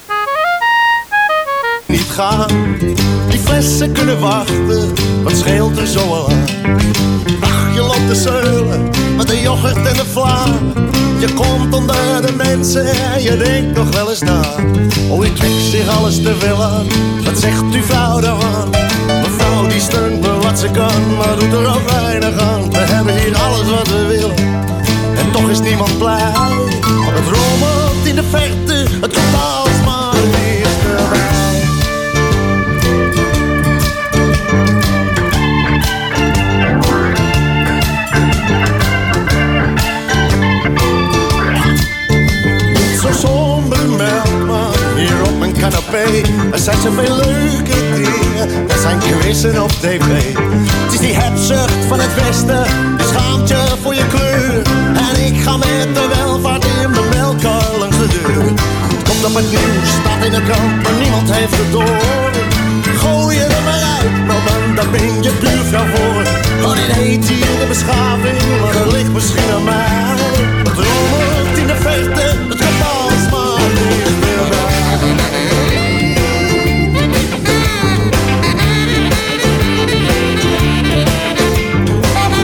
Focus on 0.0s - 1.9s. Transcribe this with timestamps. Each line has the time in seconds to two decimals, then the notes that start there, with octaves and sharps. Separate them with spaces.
0.10 G#4
0.27 C#5
0.36 D#5
0.45 F5
0.62 A#5
1.13 G#5
1.29 D#5
1.47 C#5
1.63 A#4